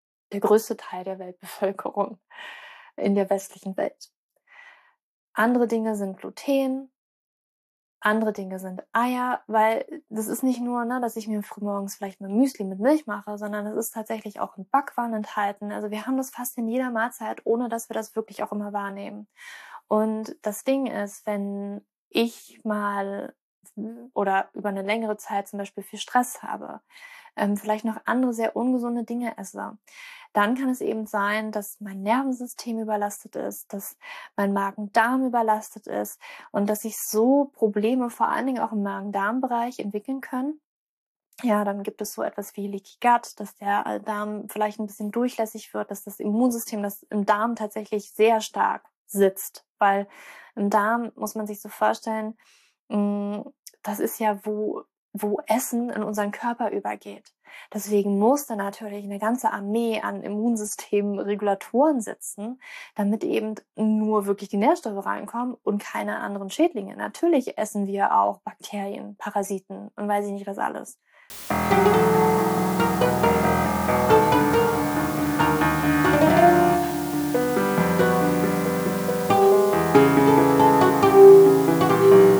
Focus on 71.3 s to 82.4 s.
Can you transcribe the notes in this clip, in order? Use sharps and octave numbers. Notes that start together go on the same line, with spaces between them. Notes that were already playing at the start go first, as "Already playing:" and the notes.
E1
F#3 G4
G#4
E2 A4
F#3
E2
F#3
E2 A#4
B2 B4
E1 A#4
E1
E1
B2
D#2 A4
D3 B4
D3 A#4
D3
D#2
D3
D#2 A#4
D#2
D3
D#2 F#4
D4
D#4
F#3 E4
F4
D3
D3
D3
D3
B3
G3
F2
B3 F#4
D3
G3
B3
G3
B3
G#3 G4
G#3
E2
C#3 G#4
C#3
A4
E3
G#3 A4
G#3 F#4
E2 G4
E2
C#3
E3
F#4
A#2 G4
B1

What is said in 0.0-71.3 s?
der größte Teil der Weltbevölkerung in der westlichen Welt. Andere Dinge sind Gluten, andere Dinge sind Eier, weil das ist nicht nur, ne, dass ich mir frühmorgens vielleicht mal Müsli mit Milch mache, sondern es ist tatsächlich auch in Backwaren enthalten. Also wir haben das fast in jeder Mahlzeit, ohne dass wir das wirklich auch immer wahrnehmen. Und das Ding ist, wenn ich mal oder über eine längere Zeit zum Beispiel viel Stress habe, ähm, vielleicht noch andere sehr ungesunde Dinge esse, dann kann es eben sein, dass mein Nervensystem überlastet ist, dass mein Magen-Darm überlastet ist und dass sich so Probleme vor allen Dingen auch im Magen-Darm-Bereich entwickeln können. Ja, dann gibt es so etwas wie Leaky Gut, dass der Darm vielleicht ein bisschen durchlässig wird, dass das Immunsystem, das im Darm tatsächlich sehr stark sitzt, weil im Darm muss man sich so vorstellen, mm, das ist ja, wo, wo Essen in unseren Körper übergeht. Deswegen muss da natürlich eine ganze Armee an Immunsystemregulatoren sitzen, damit eben nur wirklich die Nährstoffe reinkommen und keine anderen Schädlinge. Natürlich essen wir auch Bakterien, Parasiten und weiß ich nicht was alles.